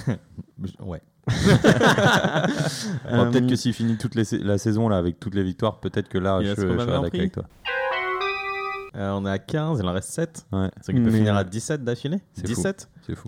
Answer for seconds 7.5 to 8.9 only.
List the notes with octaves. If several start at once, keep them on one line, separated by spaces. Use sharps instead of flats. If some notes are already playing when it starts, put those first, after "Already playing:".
B4 C5 G5 G#5 A#5
F#4 E5 F#5 C6
G4 D6 D#6 B6 D#7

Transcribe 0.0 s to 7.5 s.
Ouais. Bon, peut-être Euh, que s'il finit toute les la saison là avec toutes les victoires, peut-être que là Il je, je serai d'accord avec toi.